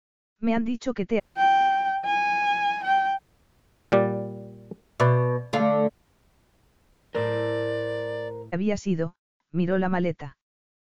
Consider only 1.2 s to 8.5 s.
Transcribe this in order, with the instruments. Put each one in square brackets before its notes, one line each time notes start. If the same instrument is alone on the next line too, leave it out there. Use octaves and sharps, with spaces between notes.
[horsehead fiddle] G5
G#5
G5
[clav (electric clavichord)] A#2 G3 D5
[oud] B2 [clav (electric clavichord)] B4 D5 E5
[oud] D3 A3 F5
[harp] A2 A3 [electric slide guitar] A#4 C5 [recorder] D5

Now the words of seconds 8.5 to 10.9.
habías ido, miró la maleta.